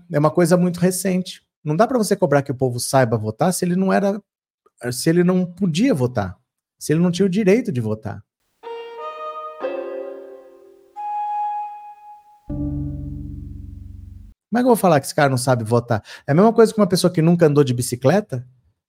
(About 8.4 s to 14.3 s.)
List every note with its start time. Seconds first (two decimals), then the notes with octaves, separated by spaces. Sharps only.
8.63 A#4
9.01 D#5
9.60 C#4 F4 G4 C5 C#5
10.96 G#5
12.50 F#1 C#2 D4